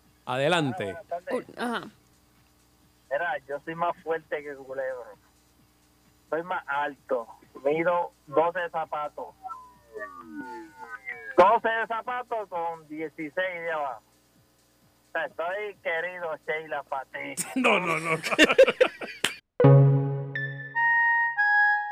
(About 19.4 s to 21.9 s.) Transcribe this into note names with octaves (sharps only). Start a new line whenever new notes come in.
C#3 B4
A6
A#5
G#5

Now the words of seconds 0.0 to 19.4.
Adelante. Ajá. Mira, yo soy más fuerte que Culebro. Soy más alto. Mido 12 zapatos. 12 de zapatos con 16 de abajo. O estoy querido Sheila para ti. No, no, no.